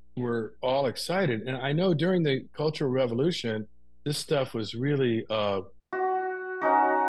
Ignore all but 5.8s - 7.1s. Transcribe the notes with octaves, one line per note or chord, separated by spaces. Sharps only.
F#4
C#4 D#4 F#4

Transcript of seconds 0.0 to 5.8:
were all excited. And I know during the Cultural Revolution, this stuff was really uh,